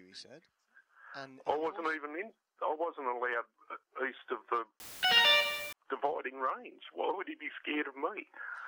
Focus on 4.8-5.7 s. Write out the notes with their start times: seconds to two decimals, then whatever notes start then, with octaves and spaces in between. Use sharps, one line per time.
5.04 F#5
5.11 A#4
5.18 A#5
5.25 D5